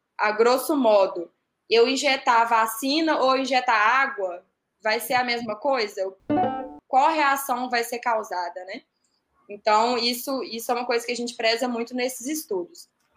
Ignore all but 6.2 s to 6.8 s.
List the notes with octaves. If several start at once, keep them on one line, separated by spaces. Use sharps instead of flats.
D4
F#4
C4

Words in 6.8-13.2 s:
Qual reação vai ser causada, né? Então, isso, isso é uma coisa que a gente preza muito nesses estudos.